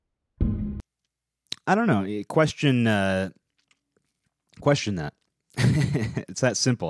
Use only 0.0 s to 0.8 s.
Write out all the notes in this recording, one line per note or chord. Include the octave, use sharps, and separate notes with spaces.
G#3